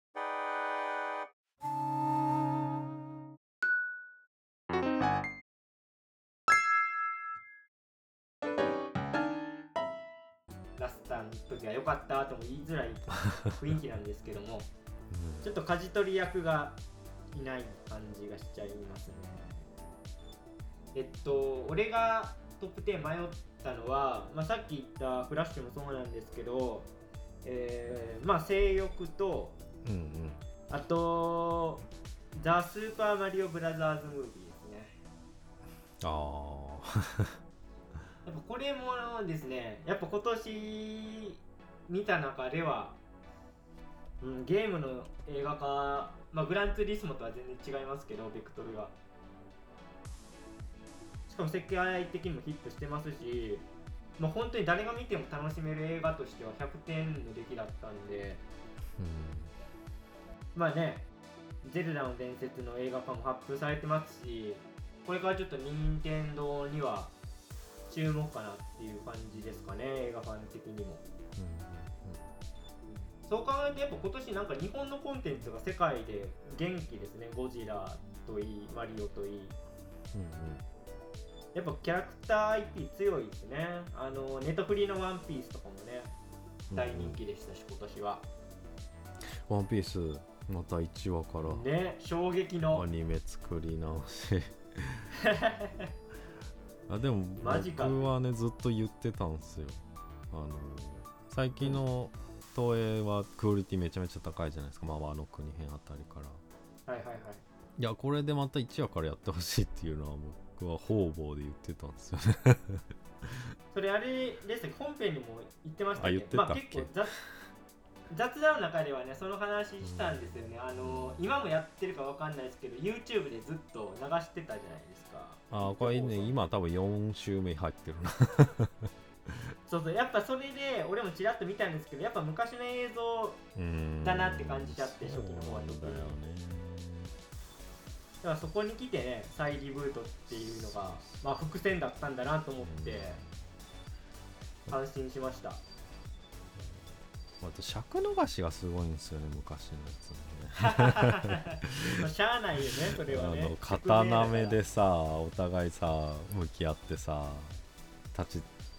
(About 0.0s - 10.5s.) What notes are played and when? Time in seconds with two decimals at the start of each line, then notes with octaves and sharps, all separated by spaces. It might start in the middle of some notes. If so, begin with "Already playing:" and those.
0.16 D#4 G#4 B4 D5 F#5 G5
1.62 C#3 D#4 A5
3.62 F#6
4.69 F2 F#4
4.83 C4 D#4
5.00 G1 F#5 G#5
5.24 C7
6.48 E6 G#6 C7
8.42 D4 A4 B4
8.58 C#4 D#4 G4 B4 C#5 D5
8.95 C#2
9.13 D#3 D4 G#5 A5 F6
9.76 E5 A#5 B5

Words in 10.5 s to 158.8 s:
ラスターの時は良かったとも言いづらい雰囲気なんですけどもちょっと舵取り役がいない感じがしちゃいますね。えっと、俺がトップ10迷っ たのは、まあ、さっき言ったフラッシュもそうなんですけど、えーまあ、性欲と、うんうんあと、ザ・スーパーマリオブラザーズ・ムービーですね。あやっぱこれもですね、やっぱ今年見た中では、うん、ゲームの映画化、まあ、グランツーリスモとは全然違いますけど、ベクトルが。しかも世界的にもヒットしてますし、まあ、本当に誰が見ても楽しめる映画としては100点の出来だったんで、ーまあね、ゼルダの伝説の映画化も発表されてますし、これからちょっと任天堂には注目かなっていう感じですかね、映画ファン的にも。そう考えるとやっぱ今年なんか日本のコンテンツが世界で元気ですね、ゴジラといい、マリオといい。うんうん。やっぱキャラクター IP 強いですね。あの、ネットフリーのワンピースとかもね、大人気でしたし今年は。ワンピースまた1話からね衝撃の。アニメ作り直しあでも僕はねずっと言ってたんですよ。あの最近の東映はクオリティめちゃめちゃ高いじゃないですか。まああの国編あたりから。はいはいはい。いやこれでまた1話からやってほしいっていうのは 僕は方々で言ってたんですよね。それあれですね本編にも言ってましたけ？あ言ってたっけ？まあ、結構雑 雑談の中ではねその話したんですよね、あの今もやってるかわかんないですけど YouTube でずっと流してたじゃないですか。あこれね今多分4週目入ってるな。そうそう。やっぱそれで俺もちらっと見たんですけどやっぱ昔の映像うん。だなって感じちゃって初期の方はだよねだからそこに来てね再リブートっていうのが、まあ、伏線だったんだなと思って安心しましたあと尺伸ばしがすごいんですよね昔のやつね。まあしゃあないよねそれはね。あの刀目でさお互いさ向き合ってさ立ち